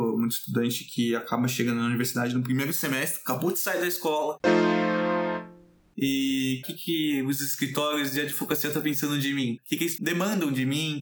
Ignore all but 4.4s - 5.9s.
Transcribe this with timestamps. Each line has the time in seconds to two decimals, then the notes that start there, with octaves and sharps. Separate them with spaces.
4.44 F3 A3 D#4 F4 C5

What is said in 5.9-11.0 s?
e o que, que os escritórios de advocacia estão pensando de mim? O que, que eles demandam de mim?